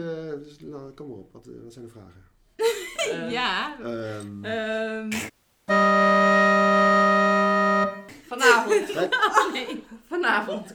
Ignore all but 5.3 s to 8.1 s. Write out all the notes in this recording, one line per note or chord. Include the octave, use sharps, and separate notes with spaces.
G3 D#5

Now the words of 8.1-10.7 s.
Vanavond. nee. Vanavond.